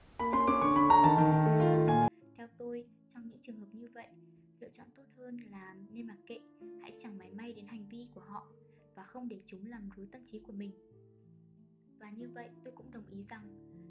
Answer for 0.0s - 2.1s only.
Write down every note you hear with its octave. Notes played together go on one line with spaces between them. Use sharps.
A#3 B5
C#4 C6
C#4 D6
D3 C#6
D3 B5
D3 A#5
D#3 A5
D#3
D#3
A3
F4
F4
A#2 G#5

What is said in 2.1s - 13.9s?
Theo tôi, trong những trường hợp như vậy, lựa chọn tốt hơn là nên mặc kệ, hãy chẳng máy may đến hành vi của họ và không để chúng làm rối tâm trí của mình và như vậy tôi cũng đồng ý rằng